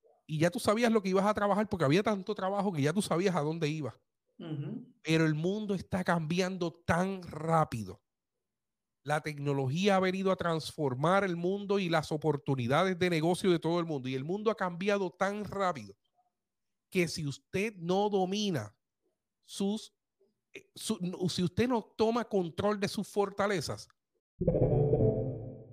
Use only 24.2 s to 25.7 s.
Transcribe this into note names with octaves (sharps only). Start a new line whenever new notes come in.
F3
E3
D3
C3 E3
B2 D3
D3
A2 C3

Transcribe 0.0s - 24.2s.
y ya tú sabías lo que ibas a trabajar porque había tanto trabajo que ya tú sabías a dónde ibas. Pero el mundo está cambiando tan rápido La tecnología ha venido a transformar el mundo y las oportunidades de negocio de todo el mundo. Y el mundo ha cambiado tan rápido que si usted no domina sus, eh, si usted no toma control de sus fortalezas,